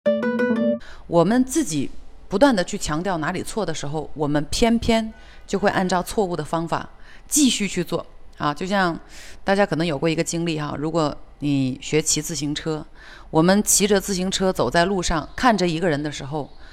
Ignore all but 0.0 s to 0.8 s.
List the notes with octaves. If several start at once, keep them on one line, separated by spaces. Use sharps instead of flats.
A3 D5
A#3 B4
B3 B4
A3
D5
A#3